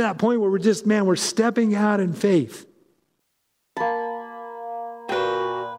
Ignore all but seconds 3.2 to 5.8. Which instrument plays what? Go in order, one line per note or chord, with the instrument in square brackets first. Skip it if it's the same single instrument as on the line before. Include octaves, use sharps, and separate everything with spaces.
[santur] A#3 B5 [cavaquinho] A5
[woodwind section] A#2 [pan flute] F#4 [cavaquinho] B4 G5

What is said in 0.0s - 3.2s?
that point where we're just, man, we're stepping out in faith,